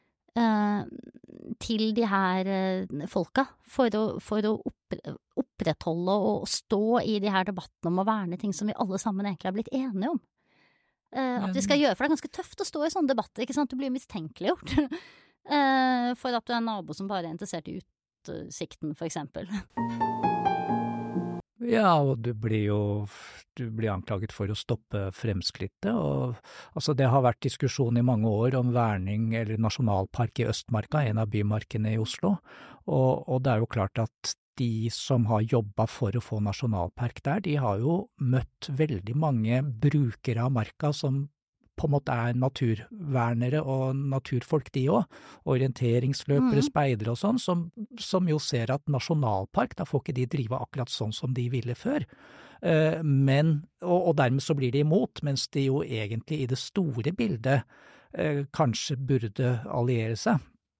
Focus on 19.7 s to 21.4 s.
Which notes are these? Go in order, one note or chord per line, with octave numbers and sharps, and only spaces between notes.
A#2 A#5
A5
F3 G#5
G5
A#2 G#5
F3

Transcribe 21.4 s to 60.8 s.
Ja, og du blir jo du blir anklaget for å stoppe fremskrittet, og altså det har vært diskusjon i mange år om verning eller nasjonalpark i Østmarka, en av bymarkene i Oslo, og, og det er jo klart at de som har jobba for å få nasjonalpark der, de har jo møtt veldig mange brukere av marka som på en måte er naturvernere og naturfolk, de òg. Orienteringsløpere, mm. speidere og sånn, som, som, jo ser at nasjonalpark, da får ikke de drive akkurat sånn som de ville før. Uh, men, og, og, dermed så blir de imot, mens de jo egentlig i det store bildet uh, kanskje burde alliere seg.